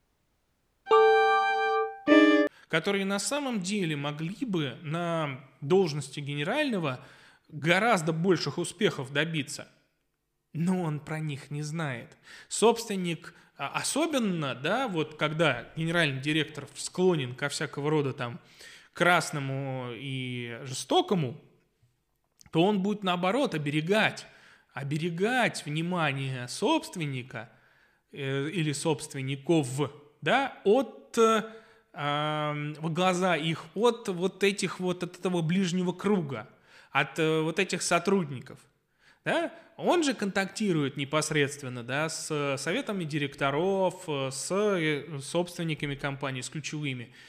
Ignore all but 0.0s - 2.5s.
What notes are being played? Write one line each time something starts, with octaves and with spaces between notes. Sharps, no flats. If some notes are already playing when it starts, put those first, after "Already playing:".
A4 G5 D6
D4 D#4 G#4 D5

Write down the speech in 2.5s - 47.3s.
которые на самом деле могли бы на должности генерального гораздо больших успехов добиться. Но он про них не знает. Собственник, особенно, да, вот когда генеральный директор склонен ко всякого рода там красному и жестокому, то он будет наоборот оберегать, оберегать внимание собственника э, или собственников, да, от э, глаза их от вот этих вот, от этого ближнего круга, от э, вот этих сотрудников. Да? Он же контактирует непосредственно да, с советами директоров, э, с э, собственниками компании, с ключевыми